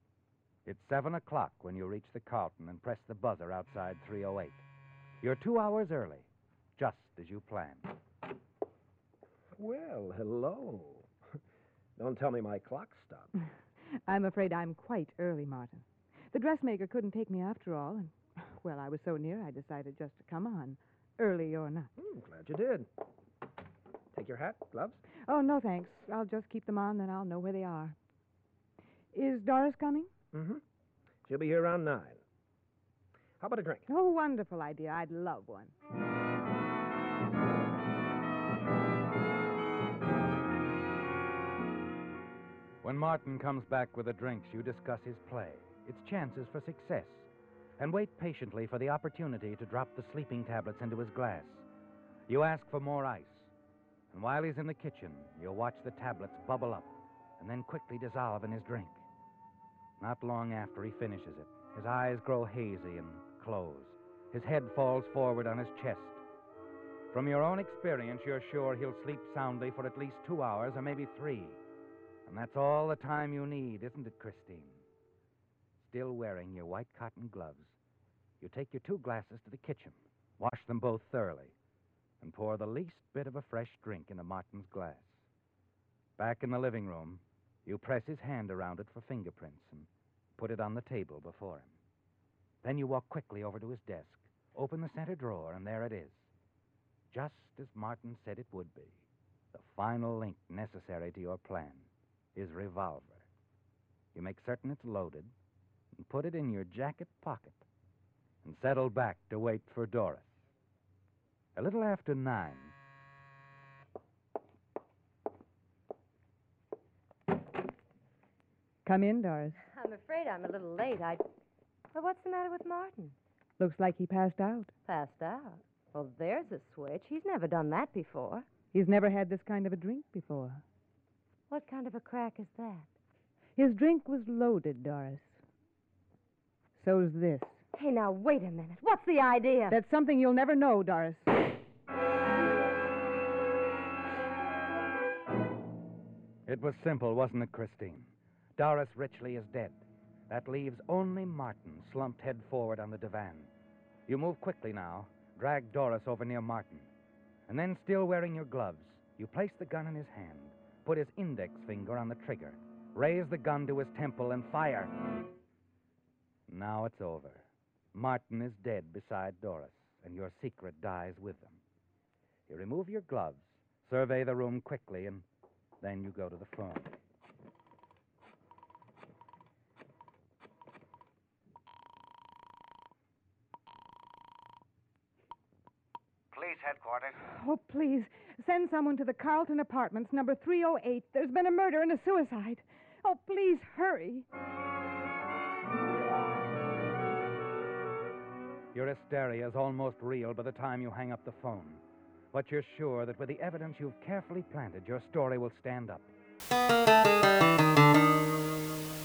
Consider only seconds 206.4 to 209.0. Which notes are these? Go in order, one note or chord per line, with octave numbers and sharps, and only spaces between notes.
B3
A#3
A3
G#3
G3
E3
D#3
D3
D#3